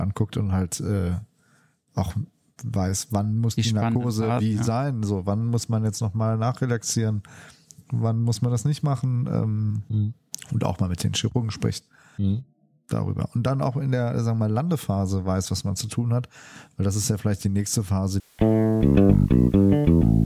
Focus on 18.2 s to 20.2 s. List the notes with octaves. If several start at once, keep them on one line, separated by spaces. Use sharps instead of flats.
A2
C#2
G2
G1
B1
G2
D3
E2
A1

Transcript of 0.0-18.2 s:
anguckt und halt äh, auch weiß, wann muss die, die Narkose Part, wie ja. sein, so wann muss man jetzt nochmal nachrelaxieren, wann muss man das nicht machen ähm, mhm. und auch mal mit den Chirurgen spricht. Mhm darüber. Und dann auch in der, sagen wir mal, Landephase weiß, was man zu tun hat. Weil das ist ja vielleicht die nächste Phase,